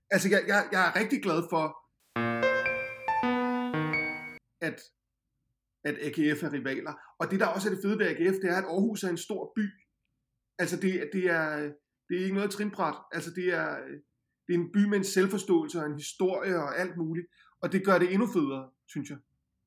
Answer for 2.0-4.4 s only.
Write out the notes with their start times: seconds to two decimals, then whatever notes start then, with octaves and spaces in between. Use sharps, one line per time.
2.16 A#2
2.43 C5
2.66 D7
3.08 A5
3.23 B3
3.74 D#3
3.93 C#7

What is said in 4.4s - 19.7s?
at at AGF er rivaler. Og det, der også er det fede ved AGF, det er, at Aarhus er en stor by. Altså, det, det, er, det er ikke noget trinbræt. Altså, det er, det er en by med en selvforståelse og en historie og alt muligt. Og det gør det endnu federe, synes jeg.